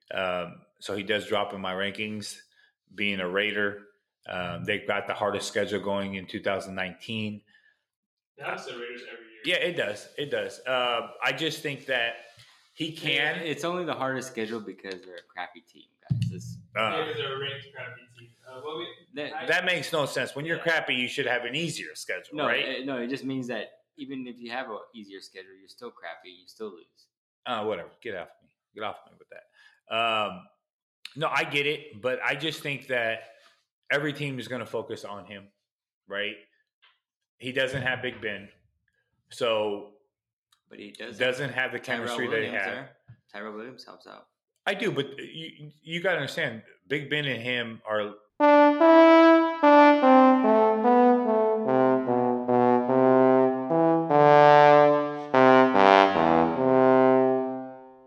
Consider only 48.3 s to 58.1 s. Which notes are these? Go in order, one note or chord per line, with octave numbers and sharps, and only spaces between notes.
D4
E4
D4
C4
A3
B3
A3
C3
B2
B2
C3
E3
D3
C3
G2
E2
C3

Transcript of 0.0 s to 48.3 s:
Um, so he does drop in my rankings. Being a Raider, um, they've got the hardest schedule going in 2019. It happens the Raiders every year. Yeah, it does. It does. Uh, I just think that he can. It's only the hardest schedule because they're a crappy team, guys. It's, Uh, because they're a ranked crappy team. Uh, well, we, that, I- that makes no sense. When you're Yeah. crappy, you should have an easier schedule, no, right? it, no, it just means that even if you have an easier schedule, you're still crappy. You still lose. uh, whatever. Get off me. Get off me with that. Um, no, I get it, but I just think that every team is going to focus on him, right? He doesn't have Big Ben, so But he does. doesn't have the chemistry that he there. Tyrell Williams helps out. I do, but you you got to understand, Big Ben and him are